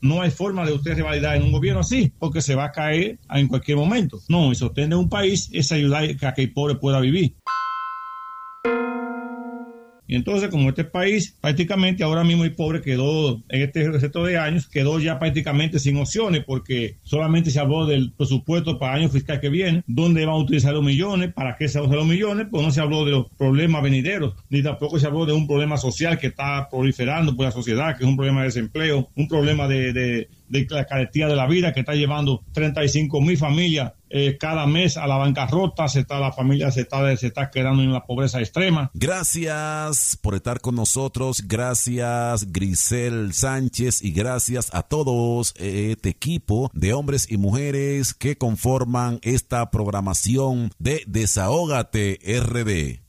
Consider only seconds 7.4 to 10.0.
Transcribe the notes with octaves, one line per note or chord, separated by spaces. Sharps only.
C6 E6 F#6
A#3 B3 A#4